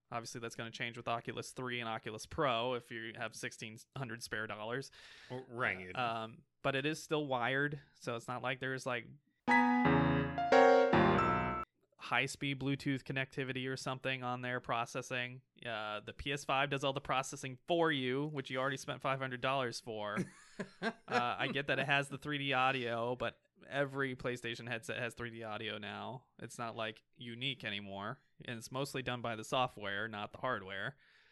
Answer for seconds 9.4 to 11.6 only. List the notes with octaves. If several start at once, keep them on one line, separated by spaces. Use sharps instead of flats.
B3 G#5 A#5 G#6 B6
E2 C#3
F5
C4 A#4 C5 C#5 F#5 G5
G#1 D#2 G3 F4
B1 E6